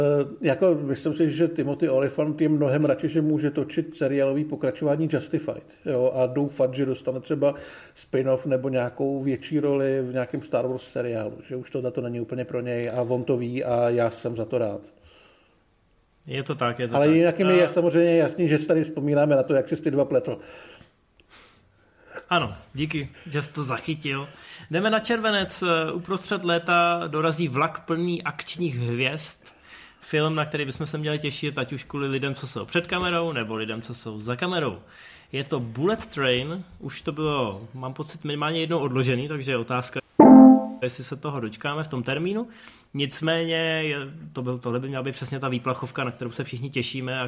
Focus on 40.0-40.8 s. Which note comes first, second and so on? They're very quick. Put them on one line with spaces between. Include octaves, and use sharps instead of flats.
D4 A3 C4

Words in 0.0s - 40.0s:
jako myslím si, že Timothy Olyphant je mnohem radši, že může točit seriálový pokračování Justified jo, a doufat, že dostane třeba spin-off nebo nějakou větší roli v nějakém Star Wars seriálu, že už tohle to není úplně pro něj a on to ví a já jsem za to rád. Je to tak, je to Ale tak. jinak mi je A- samozřejmě jasný, že tady vzpomínáme na to, jak si ty dva pletl. Ano, díky, že jsi to zachytil. Jdeme na červenec. Uprostřed léta dorazí vlak plný akčních hvězd. Film, na který bychom se měli těšit, ať už kvůli lidem, co jsou před kamerou, nebo lidem, co jsou za kamerou. Je to Bullet Train, už to bylo, mám pocit, minimálně jednou odložený, takže je otázka,